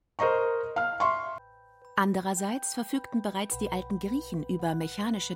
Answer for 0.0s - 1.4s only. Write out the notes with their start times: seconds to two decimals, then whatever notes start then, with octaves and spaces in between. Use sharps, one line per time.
0.19 A#4 C5 D#5 A#5 C#6
0.76 F5 F6
1.00 E5 C6 C#6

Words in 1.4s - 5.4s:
Andererseits verfügten bereits die alten Griechen über mechanische